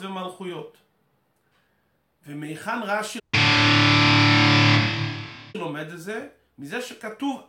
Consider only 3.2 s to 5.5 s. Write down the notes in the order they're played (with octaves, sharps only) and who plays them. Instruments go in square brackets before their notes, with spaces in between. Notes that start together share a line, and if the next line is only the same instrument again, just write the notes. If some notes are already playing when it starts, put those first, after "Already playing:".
[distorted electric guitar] A2 D3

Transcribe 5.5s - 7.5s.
לומד את זה? מזה שכתוב